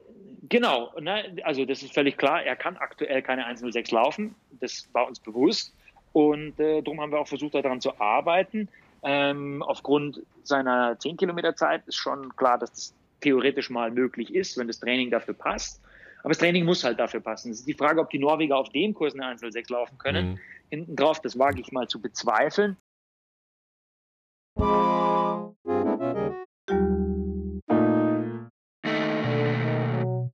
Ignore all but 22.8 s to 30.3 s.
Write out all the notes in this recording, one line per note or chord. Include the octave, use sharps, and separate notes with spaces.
F3 G#3 C4 B5 D6
G2 C4 F4 G#4
G#3 A3 B3 C4 D4 E4
B2 C#4 F4 E5
D#2 C#3 G3 G#4 A#4 D#5
F#4
D#2 F#3 G3 F4 G4
A#2 A3 D#4
D#2 A3 D#4
B2 D3
D#3
F#3